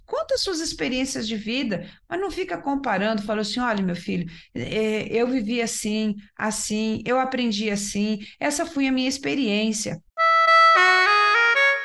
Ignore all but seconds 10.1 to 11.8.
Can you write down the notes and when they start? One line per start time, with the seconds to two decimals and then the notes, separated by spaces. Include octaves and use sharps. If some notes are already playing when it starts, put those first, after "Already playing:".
10.19 E5
10.47 E5
10.77 F#4
11.06 G#4
11.35 A#4
11.56 C#5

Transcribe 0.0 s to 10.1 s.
Conta as suas experiências de vida, mas não fica comparando, falou assim: olha, meu filho, é, eu vivi assim, assim, eu aprendi assim, essa foi a minha experiência